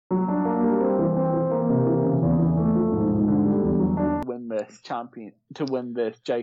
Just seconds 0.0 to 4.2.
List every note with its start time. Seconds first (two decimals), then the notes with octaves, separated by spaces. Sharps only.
0.11 F#3
0.28 D4
0.45 A#3
0.63 G3
0.81 C4
0.99 E3
1.17 C4
1.33 E3
1.51 A#3
1.70 C3
1.86 E3
2.04 C#3
2.22 E2
2.39 E3
2.57 A3
2.75 F3
2.92 G#2
3.09 G#2
3.28 D3
3.45 G3
3.63 E2
3.80 F#3
3.97 D4